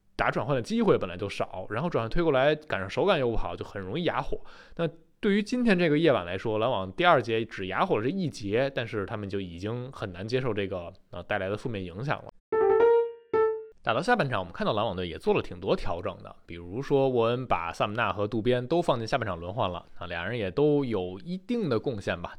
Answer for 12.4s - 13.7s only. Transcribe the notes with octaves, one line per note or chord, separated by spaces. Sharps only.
A4
G4
A4
A#4
A4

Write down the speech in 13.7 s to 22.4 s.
打到下半场，我们看到篮网队也做了挺多调整的，比如说沃恩把萨姆纳和渡边都放进下半场轮换了啊，俩人也都有一定的贡献吧。